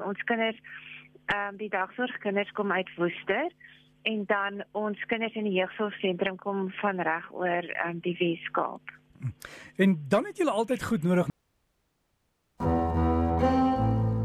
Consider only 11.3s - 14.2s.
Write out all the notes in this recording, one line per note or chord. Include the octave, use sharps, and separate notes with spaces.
E2
E2
C4
A1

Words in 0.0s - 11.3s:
Ons kinders ehm um, die dagsorgkinders kom uit Woester en dan ons kinders in die jeugsorgsentrum kom van reg oor um, die Weskaap. En dan het julle altyd goed nodig.